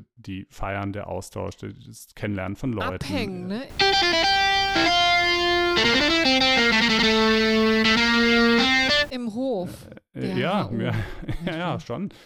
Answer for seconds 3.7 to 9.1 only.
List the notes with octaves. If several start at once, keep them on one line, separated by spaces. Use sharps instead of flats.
G4
G4
F4
E4
G4
E4
F4
A3
A#3
C4
D4
E4
C4
C4
A#3
A3
A#3
A3
A#3
A3
A3
A#3
C4
D4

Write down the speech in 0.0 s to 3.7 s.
die, Feiern, der Austausch, das Kennenlernen von Leuten. Abhängen, ne?